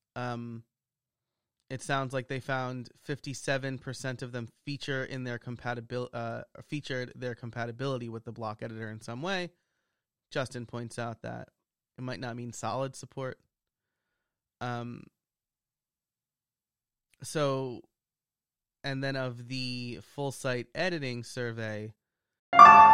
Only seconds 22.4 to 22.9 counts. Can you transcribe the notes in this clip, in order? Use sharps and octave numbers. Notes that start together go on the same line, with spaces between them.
F5
D6
A5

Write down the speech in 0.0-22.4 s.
Um, it sounds like they found 57% of them feature in their compatibility uh, featured their compatibility with the block editor in some way. Justin points out that it might not mean solid support. Um, so, and then of the full site editing survey,